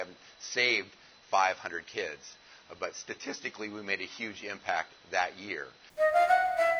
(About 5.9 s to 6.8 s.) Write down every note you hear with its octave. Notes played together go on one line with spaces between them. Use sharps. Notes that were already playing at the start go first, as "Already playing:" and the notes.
D#5
F5
F#5
E5